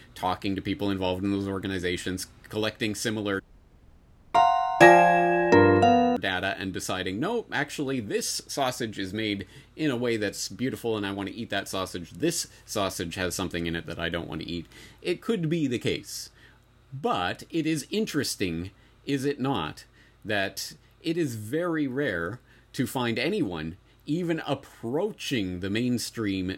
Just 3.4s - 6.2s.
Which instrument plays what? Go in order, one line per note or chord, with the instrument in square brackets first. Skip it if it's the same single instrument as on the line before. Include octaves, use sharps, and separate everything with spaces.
[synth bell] F5 A#5 [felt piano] F#5 C6
[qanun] F3 [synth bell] D5 G#6 E7 [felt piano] G5 G#5 A#6
[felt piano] G2 F4 [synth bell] A#4
[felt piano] B3 [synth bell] F5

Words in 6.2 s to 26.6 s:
data and deciding, no, actually, this sausage is made in a way that's beautiful and I want to eat that sausage. This sausage has something in it that I don't want to eat. It could be the case. But it is interesting, is it not, that it is very rare to find anyone even approaching the mainstream